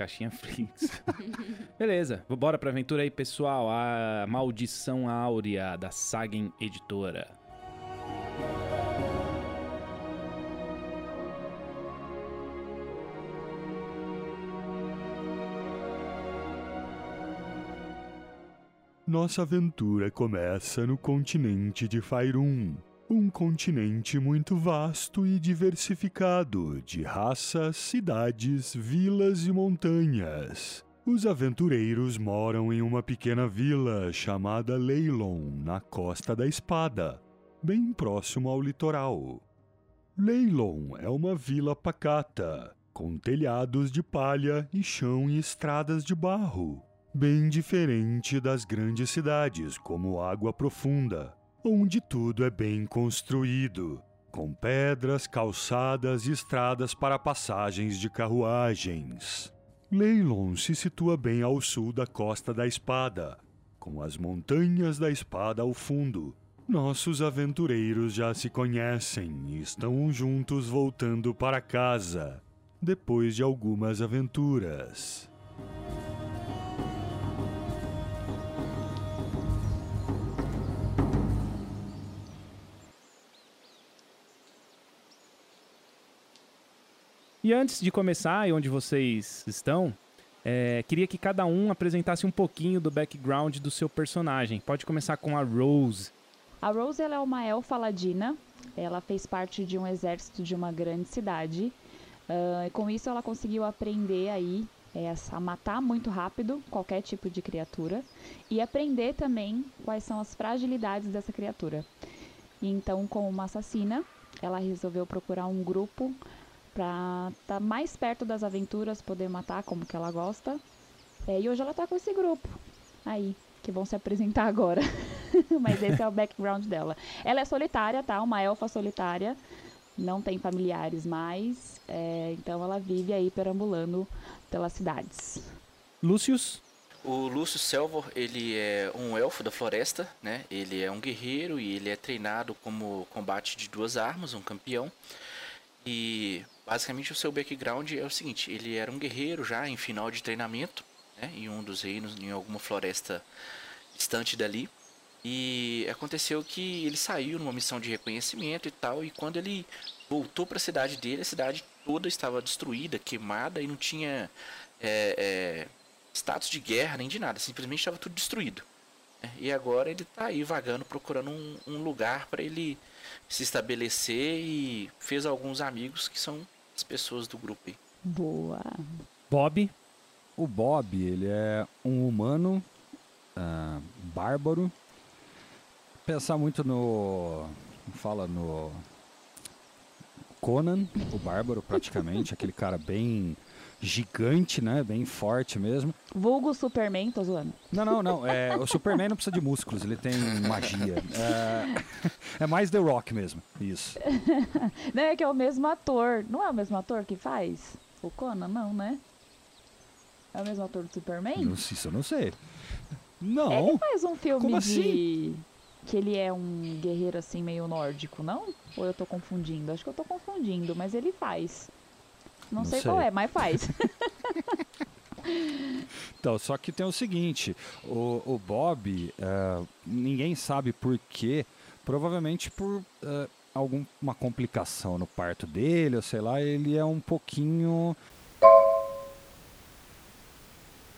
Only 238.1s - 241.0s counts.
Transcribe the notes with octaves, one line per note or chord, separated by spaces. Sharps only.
C#5 E5 C6